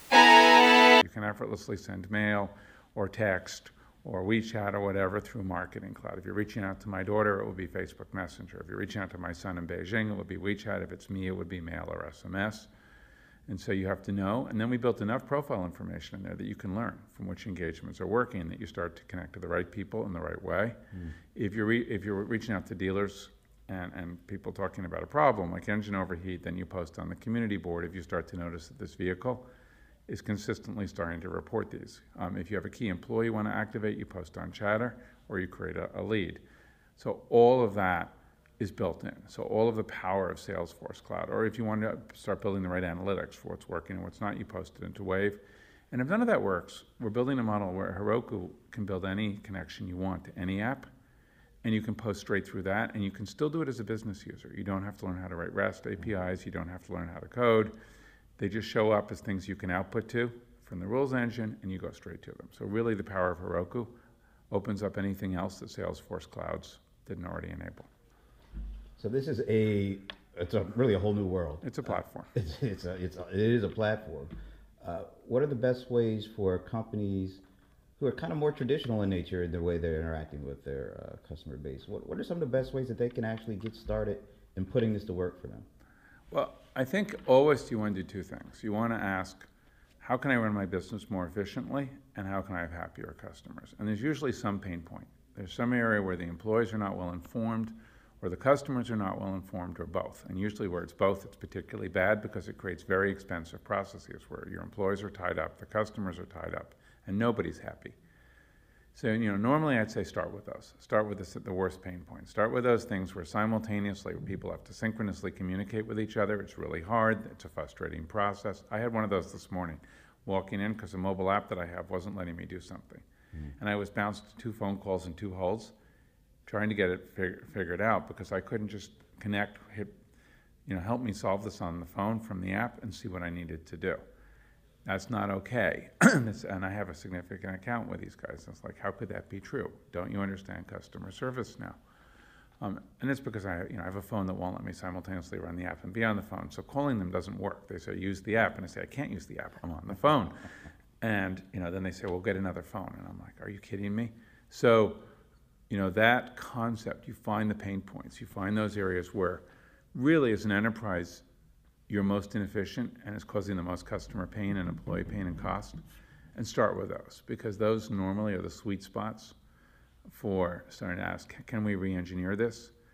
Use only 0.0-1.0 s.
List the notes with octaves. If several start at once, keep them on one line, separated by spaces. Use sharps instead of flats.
B3 E4 A4 G#5 A#5
A5 B5